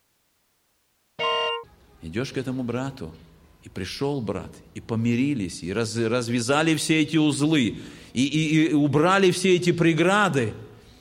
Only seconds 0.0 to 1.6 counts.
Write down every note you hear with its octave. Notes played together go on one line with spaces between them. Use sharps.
A#4 D#5 E5 C6 C#7 F7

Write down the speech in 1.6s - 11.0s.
идешь к этому брату, и пришел брат, и помирились, и раз, развязали все эти узлы, и, и, и убрали все эти преграды.